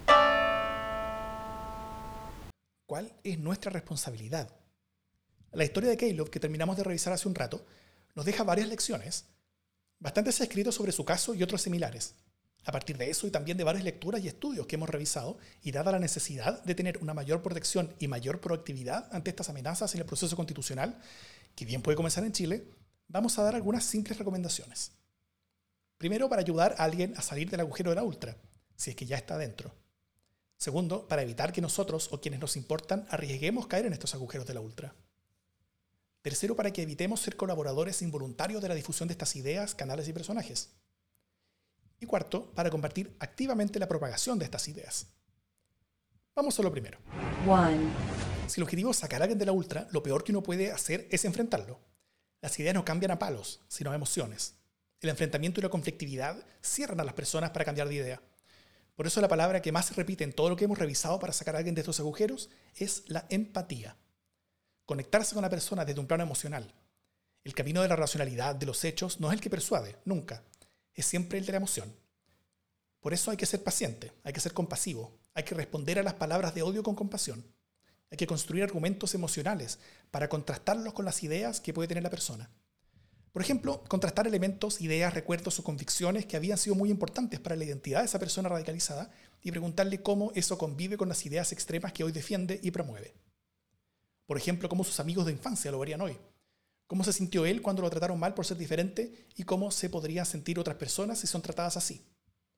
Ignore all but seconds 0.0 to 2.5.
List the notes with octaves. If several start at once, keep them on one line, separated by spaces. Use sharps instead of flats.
A3 C#4 D5 E5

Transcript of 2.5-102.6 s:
¿Cuál es nuestra responsabilidad? La historia de Caleb, que terminamos de revisar hace un rato, nos deja varias lecciones. Bastante se ha escrito sobre su caso y otros similares. A partir de eso y también de varias lecturas y estudios que hemos revisado, y dada la necesidad de tener una mayor protección y mayor proactividad ante estas amenazas en el proceso constitucional, que bien puede comenzar en Chile, vamos a dar algunas simples recomendaciones. Primero, para ayudar a alguien a salir del agujero de la ultra, si es que ya está dentro. Segundo, para evitar que nosotros o quienes nos importan arriesguemos caer en estos agujeros de la ultra. Tercero, para que evitemos ser colaboradores involuntarios de la difusión de estas ideas, canales y personajes. Y cuarto, para compartir activamente la propagación de estas ideas. Vamos a lo primero. Si el objetivo es sacar a alguien de la ultra, lo peor que uno puede hacer es enfrentarlo. Las ideas no cambian a palos, sino a emociones. El enfrentamiento y la conflictividad cierran a las personas para cambiar de idea. Por eso la palabra que más se repite en todo lo que hemos revisado para sacar a alguien de estos agujeros es la empatía. Conectarse con la persona desde un plano emocional. El camino de la racionalidad, de los hechos, no es el que persuade, nunca. Es siempre el de la emoción. Por eso hay que ser paciente, hay que ser compasivo, hay que responder a las palabras de odio con compasión. Hay que construir argumentos emocionales para contrastarlos con las ideas que puede tener la persona. Por ejemplo, contrastar elementos, ideas, recuerdos o convicciones que habían sido muy importantes para la identidad de esa persona radicalizada y preguntarle cómo eso convive con las ideas extremas que hoy defiende y promueve. Por ejemplo, cómo sus amigos de infancia lo verían hoy. Cómo se sintió él cuando lo trataron mal por ser diferente y cómo se podrían sentir otras personas si son tratadas así.